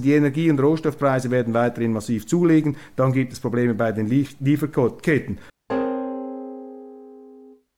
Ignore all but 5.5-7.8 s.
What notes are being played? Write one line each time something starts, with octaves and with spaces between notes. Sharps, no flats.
C4 G#4 A#4 C5 C#5 A5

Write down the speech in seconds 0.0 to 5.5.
Die Energie- und Rohstoffpreise werden weiterhin massiv zulegen. Dann gibt es Probleme bei den Lieferketten.